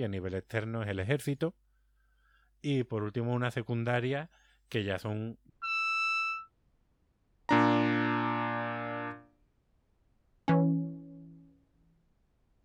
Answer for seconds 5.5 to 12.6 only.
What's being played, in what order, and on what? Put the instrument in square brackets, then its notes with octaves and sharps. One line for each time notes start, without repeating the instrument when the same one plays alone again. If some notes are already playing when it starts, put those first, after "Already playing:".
[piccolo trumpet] E6
[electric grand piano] A#2 D4 A#5
[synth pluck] E3 C#4